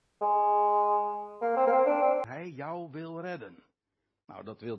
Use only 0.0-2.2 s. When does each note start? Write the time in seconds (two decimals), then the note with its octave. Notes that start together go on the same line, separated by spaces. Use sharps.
0.21 G#3
1.41 A#3
1.57 C4
1.67 A#3
1.72 C4
1.86 D4
2.02 C4